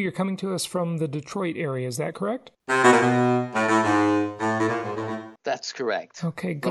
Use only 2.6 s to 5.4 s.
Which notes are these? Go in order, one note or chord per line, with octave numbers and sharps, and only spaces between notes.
C3
B2
A#2
B2
A2
A2
G#2
A2
A2
A#2
G#2
A2
A2